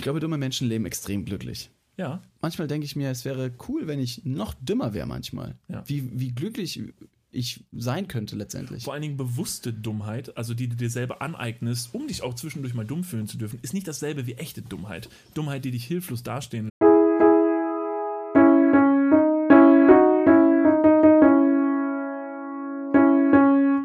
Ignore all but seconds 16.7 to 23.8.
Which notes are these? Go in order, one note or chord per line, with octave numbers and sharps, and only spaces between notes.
E4 G#4
E4 G#4
C#4 E4
C#4
D#4
C#4 E4
D#4 F#4
C#4 E4
D#4
D#4
D#4
C#4 E4
C#4 E4
C#4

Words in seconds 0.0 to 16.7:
glaube, dumme Menschen leben extrem glücklich. Ja. Manchmal denke ich mir, es wäre cool, wenn ich noch dümmer wäre manchmal. Ja. Wie, wie glücklich ich sein könnte letztendlich. Vor allen Dingen bewusste Dummheit, also die du dir selber aneignest, um dich auch zwischendurch mal dumm fühlen zu dürfen, ist nicht dasselbe wie echte Dummheit. Dummheit, die dich hilflos dastehen